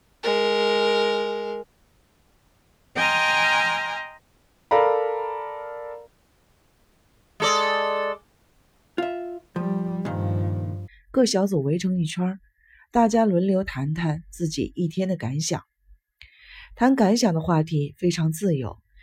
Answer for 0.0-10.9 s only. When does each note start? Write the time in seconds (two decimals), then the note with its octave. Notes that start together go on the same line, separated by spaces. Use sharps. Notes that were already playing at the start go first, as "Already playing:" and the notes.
0.23 G#3 A#4
2.95 D#5 G5 G#5 A#5 C6 F6
4.71 A4 A#4 D5 F5 A#5 B5
7.40 G#3 A4 D5
8.98 F4 E5
9.56 F3 G3
10.05 G2 A#2 D#3 F3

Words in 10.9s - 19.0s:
各小组围成一圈，大家轮流谈谈自己一天的感想。谈感想的话题非常自由，